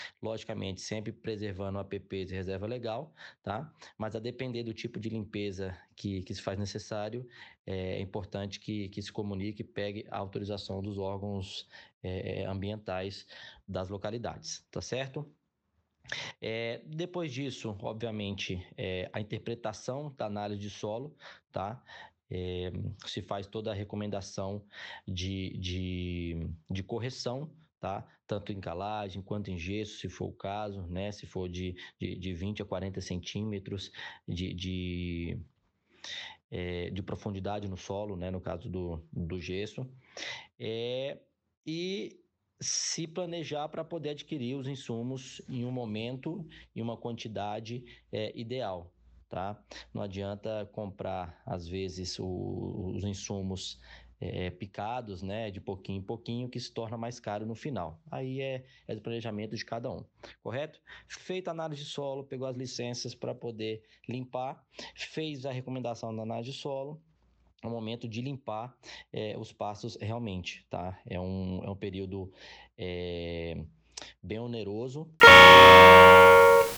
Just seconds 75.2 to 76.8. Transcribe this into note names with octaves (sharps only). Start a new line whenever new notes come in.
A#4 C#5